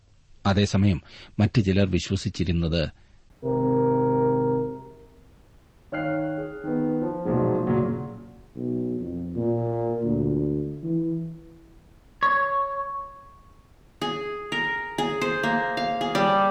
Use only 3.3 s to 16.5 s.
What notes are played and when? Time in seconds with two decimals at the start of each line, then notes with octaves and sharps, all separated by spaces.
3.43 G#1 C3 A#4
5.92 D#3 C#5 F5 F6 F#6 C7
6.38 G#4
6.64 D#3 B3
7.02 F3
7.25 B1 A#2 F3 F#3 G#3
7.67 A#2 C#3 F#3
8.56 B1
9.00 F2
9.36 A#2
10.04 D2
10.83 E3
12.23 C#5
14.02 G#4
14.52 A#4
14.98 G#4
15.21 C5
15.43 A#3
15.77 F5
16.01 G#4
16.15 G3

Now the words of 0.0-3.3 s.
അതേസമയം മറ്റു ചിലർ വിശ്വസിച്ചിരുന്നത്